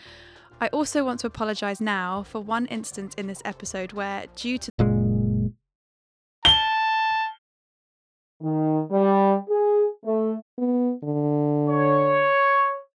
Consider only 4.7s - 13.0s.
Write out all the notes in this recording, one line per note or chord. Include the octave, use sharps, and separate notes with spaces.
F#1 A#2 G#3
A5 G7
D#3
G3
G#4
A3
B3
D3
C#5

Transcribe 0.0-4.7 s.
I also want to apologise now for one instance in this episode where, due to